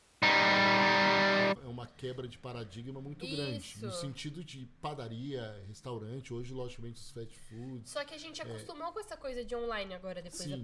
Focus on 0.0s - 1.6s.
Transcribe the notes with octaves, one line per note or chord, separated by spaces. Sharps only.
G3 D#4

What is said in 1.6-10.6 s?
uma quebra de paradigma muito grande. Isso. No sentido de padaria, restaurante, hoje, logicamente, os fast foods. Só que a gente acostumou com essa coisa de online agora, depois Sim, da